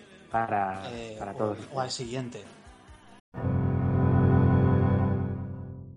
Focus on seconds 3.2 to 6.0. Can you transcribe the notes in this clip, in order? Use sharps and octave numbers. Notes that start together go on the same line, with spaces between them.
F1 G2